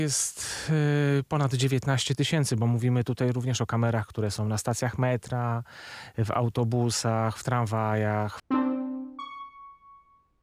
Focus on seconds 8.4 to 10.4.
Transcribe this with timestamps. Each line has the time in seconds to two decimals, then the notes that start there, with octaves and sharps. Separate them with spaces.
8.50 C4 D4
9.19 C#6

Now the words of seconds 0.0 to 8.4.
jest yy, ponad 19 tysięcy, bo mówimy tutaj również o kamerach, które są na stacjach metra, w autobusach, w tramwajach,